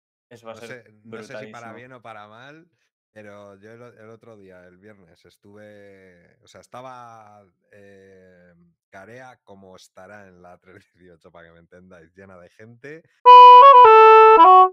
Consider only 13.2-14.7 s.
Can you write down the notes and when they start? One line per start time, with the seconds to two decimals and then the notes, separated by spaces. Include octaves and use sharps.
13.26 B4
13.62 C#5
13.73 B4
13.84 A4
14.38 E4
14.44 F#4